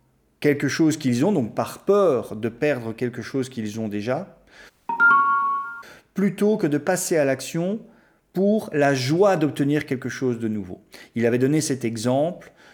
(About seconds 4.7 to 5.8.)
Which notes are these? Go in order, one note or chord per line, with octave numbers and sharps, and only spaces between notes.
A#5
F6
C#6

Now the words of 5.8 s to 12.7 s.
plutôt que de passer à l'action pour la joie d'obtenir quelque chose de nouveau. Il avait donné cet exemple